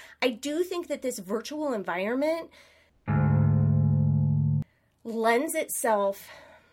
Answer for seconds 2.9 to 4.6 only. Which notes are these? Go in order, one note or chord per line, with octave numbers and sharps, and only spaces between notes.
D2 G#2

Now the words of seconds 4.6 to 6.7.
lends itself,